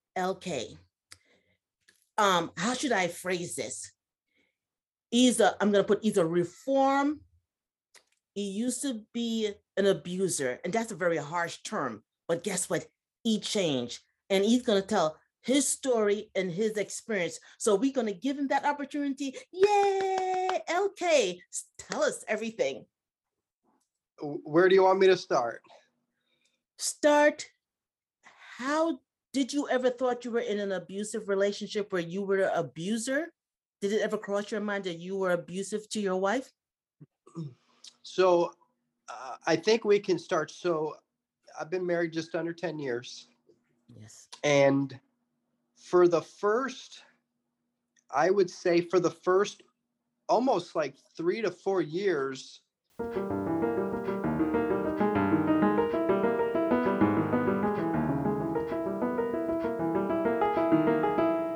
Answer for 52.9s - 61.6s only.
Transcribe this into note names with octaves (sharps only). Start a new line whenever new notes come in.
A#3
G3
G2
E3
A#3
G3
A#3
G3
D#2
D#3
A#3
G3
D#4
G#3
G2
D#3
D#4
G#3
A#4
E4
G3
A#3
A#4
E4
B3
G3
G#2
D#3
B3
G3
G#3
E3
D#2
C#3
G#3
E3
A#4
E4
G3
B3
A#4
E4
E4
A#3
E3
G3
E4
A#3
G#4
E4
D#3
A#3
G#4
E4